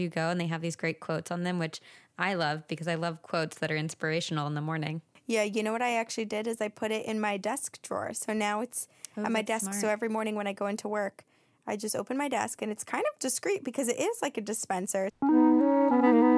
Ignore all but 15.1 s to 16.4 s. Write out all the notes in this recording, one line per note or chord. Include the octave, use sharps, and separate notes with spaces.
C#4
B3 D#4
C#4
B3 C#4
B3
D#4
A#3
B3